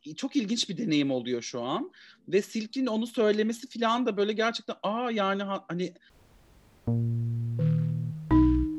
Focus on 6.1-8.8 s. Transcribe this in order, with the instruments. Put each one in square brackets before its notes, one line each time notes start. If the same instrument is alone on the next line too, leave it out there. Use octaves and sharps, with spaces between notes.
[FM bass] A#2
[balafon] D#3
[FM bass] B1 [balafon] D#4